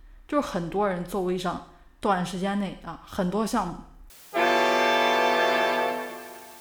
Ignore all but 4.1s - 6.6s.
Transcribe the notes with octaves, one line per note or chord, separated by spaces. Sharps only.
B2 E3 F#3 F4 G4 A4